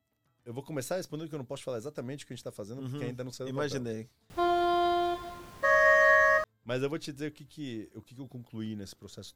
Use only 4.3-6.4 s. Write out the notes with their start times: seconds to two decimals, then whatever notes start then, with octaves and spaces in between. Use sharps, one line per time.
4.37 F4
5.63 C#5 D#5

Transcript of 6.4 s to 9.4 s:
Mas eu vou te dizer o que, que, o que, que eu concluí nesse processo